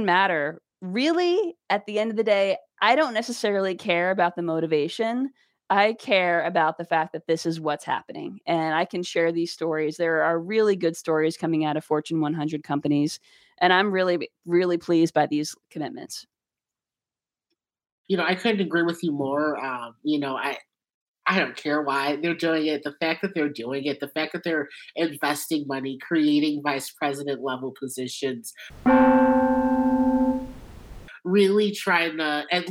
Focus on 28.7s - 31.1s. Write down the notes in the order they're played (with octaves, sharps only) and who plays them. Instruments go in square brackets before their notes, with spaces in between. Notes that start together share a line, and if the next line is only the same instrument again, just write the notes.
[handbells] B3 C4 C5 A5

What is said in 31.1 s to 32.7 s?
really trying to at